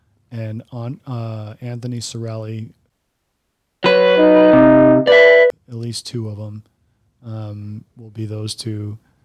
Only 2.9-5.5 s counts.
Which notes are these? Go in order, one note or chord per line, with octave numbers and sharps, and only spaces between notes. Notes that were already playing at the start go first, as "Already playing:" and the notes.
F#3 B4 C#5
D#4
C3
B4 D5 E5